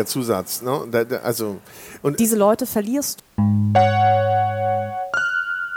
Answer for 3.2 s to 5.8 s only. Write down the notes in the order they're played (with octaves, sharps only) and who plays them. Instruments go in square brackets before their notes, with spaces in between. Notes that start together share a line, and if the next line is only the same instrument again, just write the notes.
[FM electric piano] G#2
[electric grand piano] C#5 F#5
F6 F#6